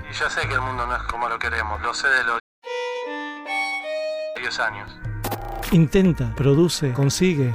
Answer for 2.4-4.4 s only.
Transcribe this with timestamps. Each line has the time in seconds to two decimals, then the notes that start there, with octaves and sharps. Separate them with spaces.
2.65 A#4 B4
3.05 D4
3.47 G5 C#6
3.83 D#5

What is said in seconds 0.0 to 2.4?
Y ya sé que el mundo no es como lo queremos, lo sé de los